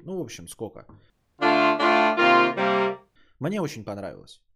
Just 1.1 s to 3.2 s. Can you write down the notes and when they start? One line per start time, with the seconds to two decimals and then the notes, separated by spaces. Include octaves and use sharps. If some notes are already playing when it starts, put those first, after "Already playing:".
1.40 D3 A3 D4 F4
1.79 A2 A3 D4 F4
2.17 C3 D#3 A#3 F4
2.56 C3 G3 A#3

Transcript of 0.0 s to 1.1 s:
Ну, в общем, сколько.